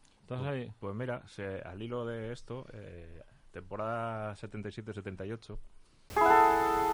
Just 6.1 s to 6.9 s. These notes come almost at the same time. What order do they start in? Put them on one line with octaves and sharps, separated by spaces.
G#4 E4 F#5 A4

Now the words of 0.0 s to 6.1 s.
¿estás ahí? Pues mira, se- al hilo de esto, eh, temporada 77-78,